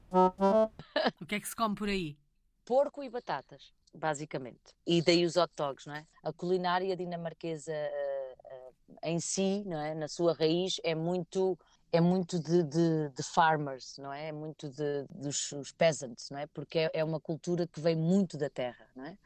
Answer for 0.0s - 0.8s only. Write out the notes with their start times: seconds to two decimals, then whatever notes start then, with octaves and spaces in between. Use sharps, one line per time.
0.13 F#3
0.40 G3
0.50 A3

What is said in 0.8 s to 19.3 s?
o que é que se come por aí? Porco e batatas, basicamente. E daí os hot dogs, não é? A culinária dinamarquesa uh, uh, em si, não é? Na sua raiz, é muito é muito de, de, de, farmers, não é? É muito de, dos peasants, não é? Porque é, é, uma cultura que vem muito da terra, não é?